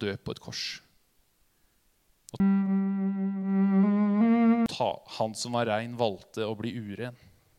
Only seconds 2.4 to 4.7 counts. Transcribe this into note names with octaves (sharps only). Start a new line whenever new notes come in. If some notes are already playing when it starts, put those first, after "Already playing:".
Already playing: G3
G3
G3
G#3
A#3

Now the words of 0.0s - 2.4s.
dø på et kors. Og